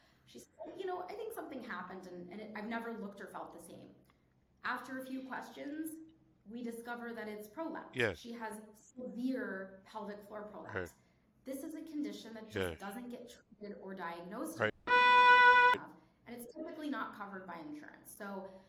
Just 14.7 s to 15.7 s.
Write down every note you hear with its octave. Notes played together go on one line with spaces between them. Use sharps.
B4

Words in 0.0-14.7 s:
She said, you know, I think something happened and, and it, I've never looked or felt the same. After a few questions, we discover that it's prolapse. Yes. She has severe pelvic floor prolapse. Right. This is a condition that just Yeah. doesn't get treated or diagnosed Right.